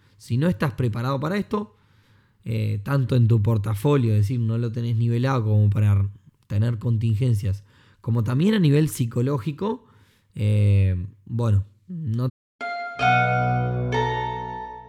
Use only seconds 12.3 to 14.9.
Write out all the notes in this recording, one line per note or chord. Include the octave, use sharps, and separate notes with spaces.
F5
B1 D#5 F5 F#5
A4 A#5